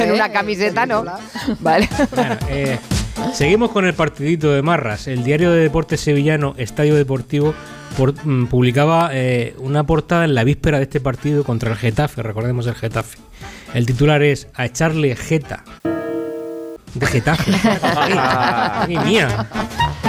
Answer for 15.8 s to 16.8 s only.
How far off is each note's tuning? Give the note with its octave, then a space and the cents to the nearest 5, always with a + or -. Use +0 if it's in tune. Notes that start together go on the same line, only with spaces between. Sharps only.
E4 +5 A#4 -20 D#5 +0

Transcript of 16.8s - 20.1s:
de Getafe. Mía.